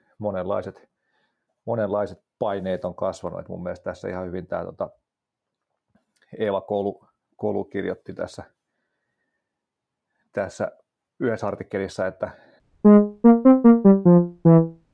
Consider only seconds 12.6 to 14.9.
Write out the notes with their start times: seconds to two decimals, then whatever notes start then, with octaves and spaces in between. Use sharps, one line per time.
12.84 G#3
13.24 A#3
13.45 C4
13.64 A#3
13.85 G3
14.05 F3
14.45 E3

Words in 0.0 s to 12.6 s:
monenlaiset, monenlaiset paineet on kasvanut. Et mun mielestä tässä ihan hyvin tämä tota, Eeva Koulu, Koulu kirjoitti tässä, tässä yhdessä artikkelissa, että